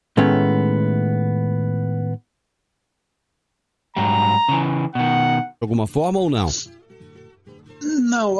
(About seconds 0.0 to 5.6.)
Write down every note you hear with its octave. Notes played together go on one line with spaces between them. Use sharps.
A2 D#3 G#3 A3 B3 C#4
G#2 F#3 G3 A#5
C#3 E3
B2 D#3 F#5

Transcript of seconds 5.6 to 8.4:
alguma forma ou não? Não,